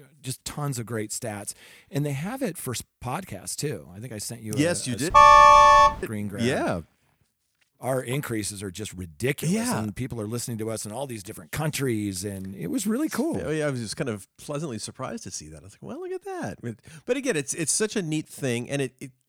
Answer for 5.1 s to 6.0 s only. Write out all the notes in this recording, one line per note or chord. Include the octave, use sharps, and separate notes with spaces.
D5 A5 C#6 D6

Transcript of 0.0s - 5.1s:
just tons of great stats and they have it for podcasts too i think i sent you a, yes, you a did.